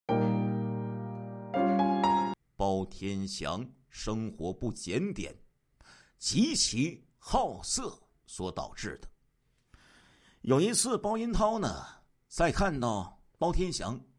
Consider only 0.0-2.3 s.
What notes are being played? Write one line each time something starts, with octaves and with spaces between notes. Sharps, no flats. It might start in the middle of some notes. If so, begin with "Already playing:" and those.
A#2 G3 A#3 D#4 G5
G3 C#4 F4 F5
G#5
A#5